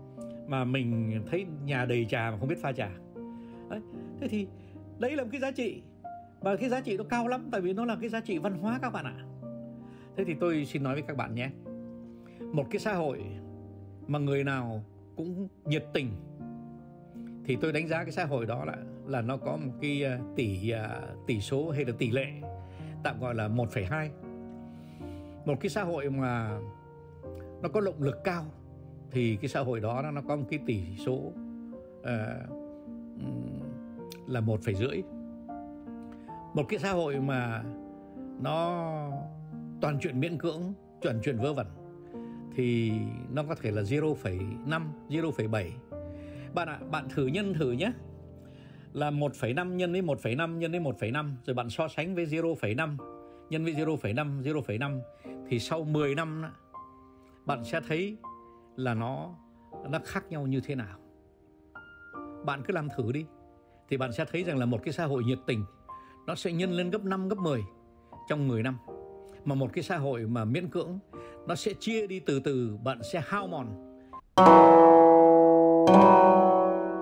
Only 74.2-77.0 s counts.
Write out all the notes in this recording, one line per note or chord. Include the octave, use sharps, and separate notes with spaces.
F#3
E3
F#3
G3
F#3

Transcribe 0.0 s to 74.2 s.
mà mình thấy nhà đầy trà mà không biết pha trà. À, thế thì đấy là một cái giá trị. Và cái giá trị nó cao lắm tại vì nó là cái giá trị văn hóa các bạn ạ. Thế thì tôi xin nói với các bạn nhé. Một cái xã hội mà người nào cũng nhiệt tình thì tôi đánh giá cái xã hội đó là là nó có một cái à, tỷ à, tỷ số hay là tỷ lệ tạm gọi là 1,2 một cái xã hội mà nó có động lực cao thì cái xã hội đó nó có một cái tỷ số uh, là một phẩy rưỡi. Một cái xã hội mà nó toàn chuyện miễn cưỡng chuẩn chuyện vớ vẩn thì nó có thể là 0,5 0,7 bạn ạ à, bạn thử nhân thử nhé. Là 1,5 nhân với 1,5 nhân với 1,5 rồi bạn so sánh với 0,5 nhân với 0,5 0,5 thì sau 10 năm bạn sẽ thấy là nó nó khác nhau như thế nào. Bạn cứ làm thử đi thì bạn sẽ thấy rằng là một cái xã hội nhiệt tình nó sẽ nhân lên gấp 5 gấp 10 trong 10 năm. Mà một cái xã hội mà miễn cưỡng nó sẽ chia đi từ từ, bạn sẽ hao mòn